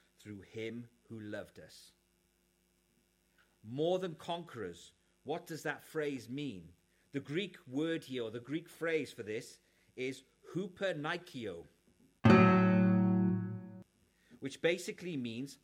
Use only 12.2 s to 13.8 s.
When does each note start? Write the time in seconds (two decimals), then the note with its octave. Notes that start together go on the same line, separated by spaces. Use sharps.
12.25 A2 F#3